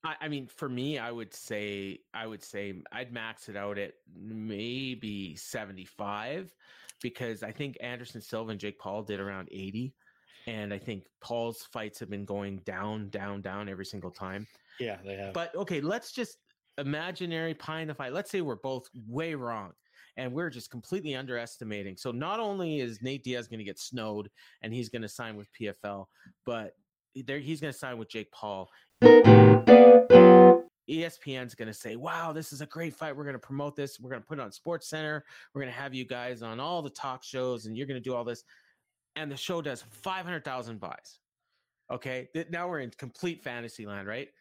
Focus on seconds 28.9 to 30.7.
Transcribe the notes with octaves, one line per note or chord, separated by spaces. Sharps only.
B3 D#4 A#4
A2 C3 D#3 B3 F#4 G4
A#3 B3 G#4 B4 D5 F5
F#3 B3 F4 G4 B4